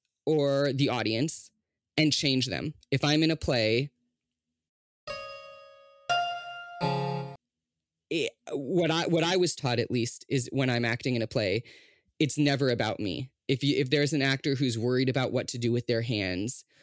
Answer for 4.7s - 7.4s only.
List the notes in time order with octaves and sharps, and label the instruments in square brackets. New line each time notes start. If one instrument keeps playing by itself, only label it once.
[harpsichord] C#5 D#5
[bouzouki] F5
[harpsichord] C#3 F3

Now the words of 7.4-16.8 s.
it, what I what I was taught at least is when I'm acting in a play, it's never about me. If you if there's an actor who's worried about what to do with their hands